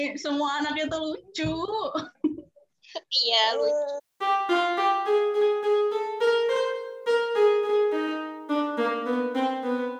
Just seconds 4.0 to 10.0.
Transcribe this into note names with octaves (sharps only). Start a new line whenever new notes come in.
G4
F4
G4
G#4
G#4
G#4
A4
A#4
C5
A#4
G#4
G#4
D#4
D4
A#3
B3
C4
B3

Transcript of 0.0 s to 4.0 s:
Semua anaknya tuh lucu. Iya, lucu.